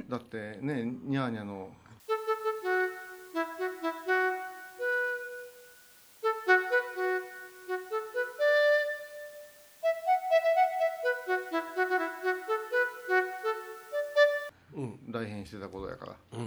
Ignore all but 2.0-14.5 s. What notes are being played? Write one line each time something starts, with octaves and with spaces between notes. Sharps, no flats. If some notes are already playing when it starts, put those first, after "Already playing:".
A4
A4
A4
F#4
E4
F#4
E4
F#4
B4
A4
F#4
B4
F#4
F#4
A4
B4
D5
E5
F#5
E5
E5
F#5
E5
B4
F#4
E4
F#4
F#4
E4
F#4
A4
B4
F#4
A4
D5
D5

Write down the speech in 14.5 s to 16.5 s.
うん。代編してたことやから、うん。